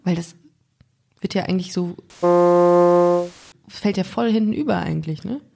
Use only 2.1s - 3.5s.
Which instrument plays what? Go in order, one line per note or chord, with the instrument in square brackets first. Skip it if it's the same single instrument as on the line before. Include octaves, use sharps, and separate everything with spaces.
[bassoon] F3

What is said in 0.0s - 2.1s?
Weil das wird ja eigentlich so,